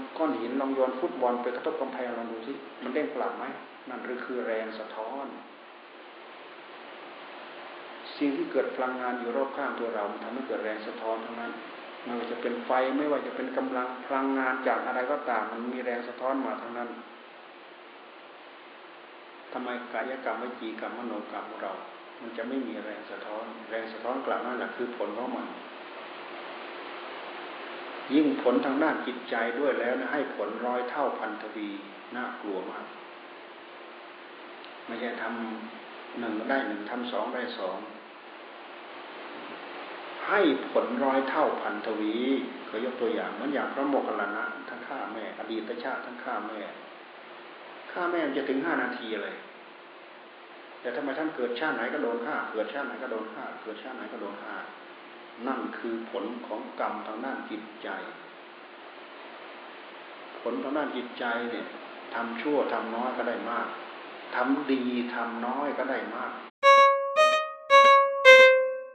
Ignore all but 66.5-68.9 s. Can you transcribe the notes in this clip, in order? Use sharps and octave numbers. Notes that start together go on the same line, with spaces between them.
C#5
D#5
C#5
C5